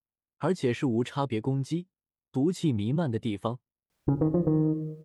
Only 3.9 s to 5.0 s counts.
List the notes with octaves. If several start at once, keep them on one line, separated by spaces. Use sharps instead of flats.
C#3
D#3
F3
D#3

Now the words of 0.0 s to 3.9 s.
而且是无差别攻击，毒气弥漫的地方，